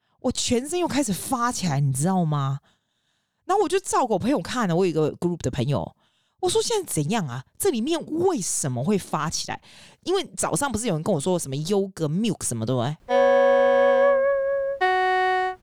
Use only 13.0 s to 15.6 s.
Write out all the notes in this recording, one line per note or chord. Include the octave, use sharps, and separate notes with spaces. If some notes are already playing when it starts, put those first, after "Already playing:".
B3 C#5
F#4